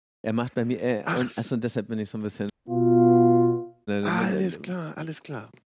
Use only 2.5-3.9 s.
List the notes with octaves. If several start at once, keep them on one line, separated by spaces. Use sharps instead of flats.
B2 B3 F4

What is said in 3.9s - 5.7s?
Äh, Alles klar, alles klar.